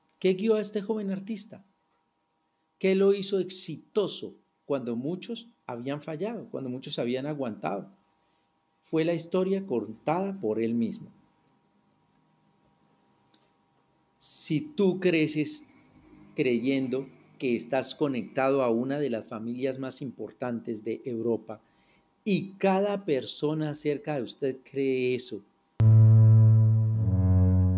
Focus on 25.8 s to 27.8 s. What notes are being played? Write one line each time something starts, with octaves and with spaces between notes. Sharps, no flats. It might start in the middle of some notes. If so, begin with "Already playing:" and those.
Already playing: A2
F#2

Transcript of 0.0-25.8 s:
¿qué guió a este joven artista? ¿Qué lo hizo exitoso cuando muchos habían fallado, cuando muchos habían aguantado? Fue la historia contada por él mismo. Si tú creces creyendo que estás conectado a una de las familias más importantes de Europa y cada persona cerca de usted cree eso